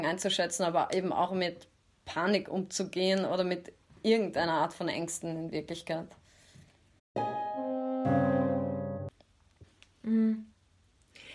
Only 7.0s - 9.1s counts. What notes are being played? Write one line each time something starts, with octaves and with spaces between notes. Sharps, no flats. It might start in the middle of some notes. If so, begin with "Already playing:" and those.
D#5 G#5
C4
G2 C#3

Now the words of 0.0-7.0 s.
einzuschätzen, aber eben auch mit Panik umzugehen oder mit irgendeiner Art von Ängsten in Wirklichkeit.